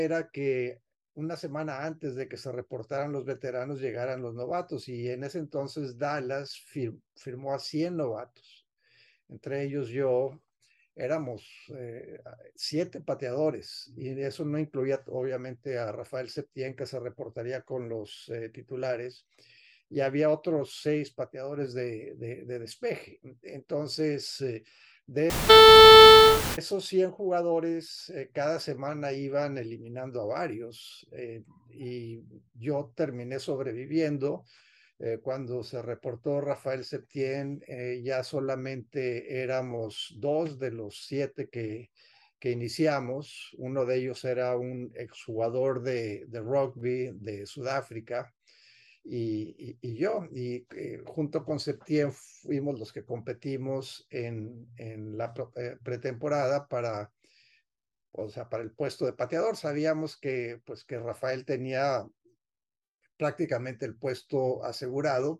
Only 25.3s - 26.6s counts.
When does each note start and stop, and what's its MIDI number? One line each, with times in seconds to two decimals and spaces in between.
25.50 26.36 69